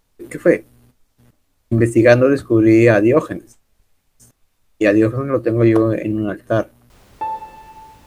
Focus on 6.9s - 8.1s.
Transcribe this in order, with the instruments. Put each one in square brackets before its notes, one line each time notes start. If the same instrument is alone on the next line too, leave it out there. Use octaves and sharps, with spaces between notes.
[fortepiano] A5